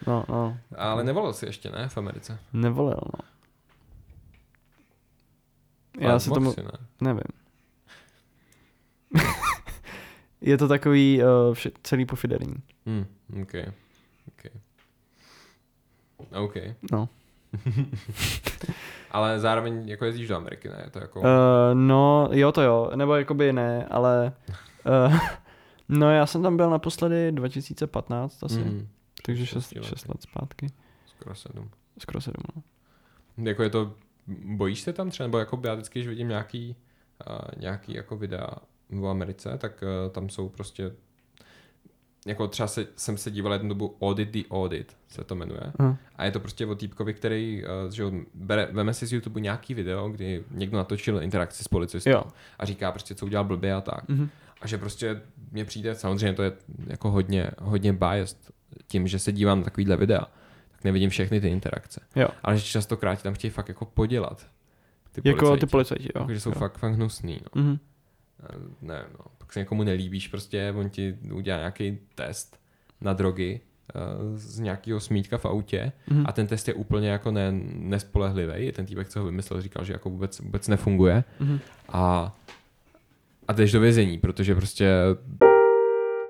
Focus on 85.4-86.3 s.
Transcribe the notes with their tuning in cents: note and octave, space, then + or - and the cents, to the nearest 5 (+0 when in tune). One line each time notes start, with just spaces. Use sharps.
G4 +0 A#4 +0